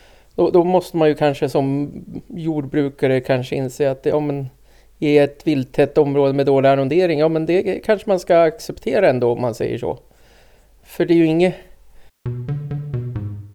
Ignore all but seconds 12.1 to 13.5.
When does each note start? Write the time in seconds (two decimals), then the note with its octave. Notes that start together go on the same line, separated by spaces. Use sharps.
12.26 B2
12.48 D3
12.71 D3
12.93 B2
13.15 G#2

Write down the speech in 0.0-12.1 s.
då, då, måste man ju kanske som jordbrukare kanske inse att ja, men i ett vilttätt område med dålig arrondering, ja men det kanske man ska acceptera ändå om man säger så. För det är ju inget...